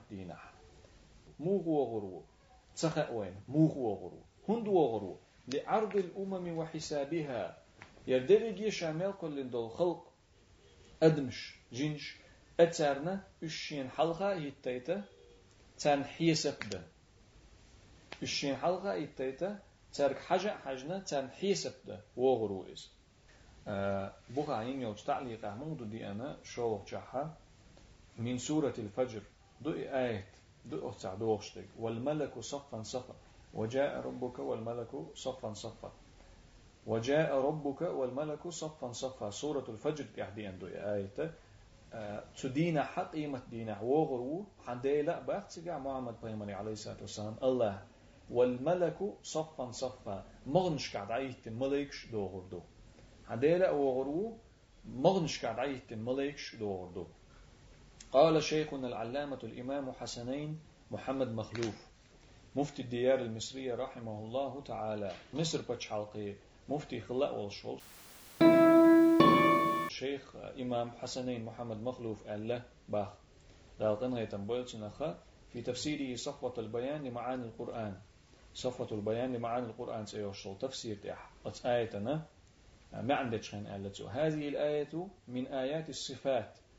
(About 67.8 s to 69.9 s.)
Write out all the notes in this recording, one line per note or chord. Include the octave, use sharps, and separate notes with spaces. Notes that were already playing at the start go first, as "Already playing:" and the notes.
E4
D5 C#6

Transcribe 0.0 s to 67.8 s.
دينا مو وغر تخا وين مو وغر هند وغر لعرض الأمم وحسابها. يردرجي شامل كل دول خلق. أدمش جنش. أتارنا الشين حلقة يتيتا حيسب ده الشين حلقة يتيتا تارك حاجة حاجنا تان حيسب ده وغرو إز. آه بوخا عين يوج تعليقه مودو دي أنا شو جحا. من سورة الفجر دو آيات دو أتع دو أخشتك والملك صفا صفا. وجاء ربك والملك صفا صفا. وجاء ربك والملك صفا صفا. سورة الفجر يحدي دو آيات. آه تدين حقيمة دين وغرو. حديلا باختجع محمد بيمني عليه الصلاة والسلام. الله. والملك صفا صفا. مغنش قاعد عيت ملكش دو غردو حديلا وغرو مغنش قاعد عيت ملكش دو. غردو قال شيخنا العلامة الإمام حسنين محمد مخلوف مفتي الديار المصرية رحمه الله تعالى. مصر بتش حلقي مفتي خلاء والشغل